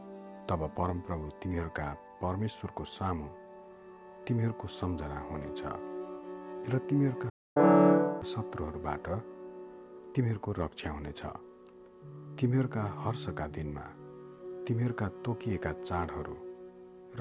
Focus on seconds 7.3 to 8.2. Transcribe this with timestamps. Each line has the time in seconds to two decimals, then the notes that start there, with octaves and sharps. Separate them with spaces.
7.54 D3
7.58 E3
7.62 F#3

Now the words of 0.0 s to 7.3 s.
तब परमप्रभु तिमीहरूका परमेश्वरको सामु तिमीहरूको सम्झना हुनेछ र तिमीहरूका